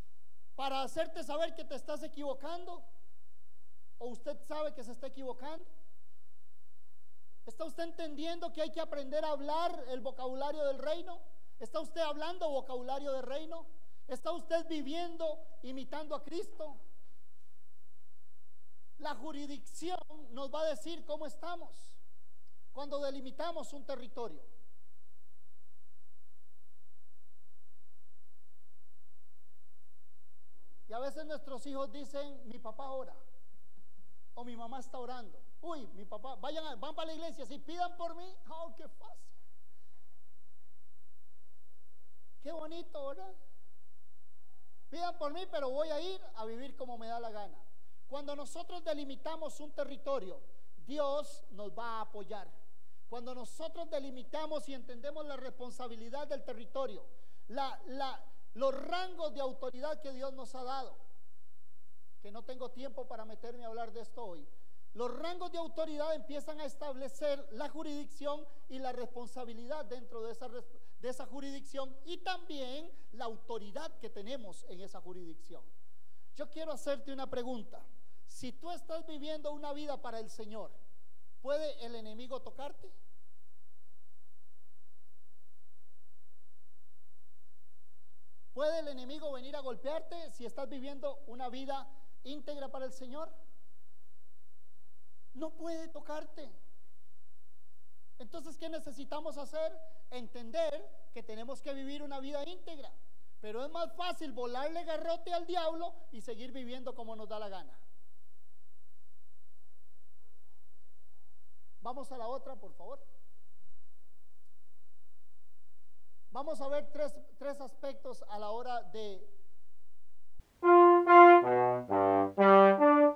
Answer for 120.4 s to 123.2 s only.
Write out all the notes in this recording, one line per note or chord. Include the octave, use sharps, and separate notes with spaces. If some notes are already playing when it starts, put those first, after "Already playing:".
F4
F4
B2
G2
G3
D4